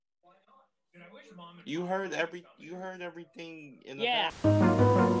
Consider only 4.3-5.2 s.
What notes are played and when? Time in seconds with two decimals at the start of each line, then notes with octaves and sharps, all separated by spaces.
4.44 G#2 D#4
4.61 F#3 A#3 F4
4.79 G#2 B3
4.96 F#3 A#3 F4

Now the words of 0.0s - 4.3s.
I wish mom and You heard every you heard everything in the Yeah.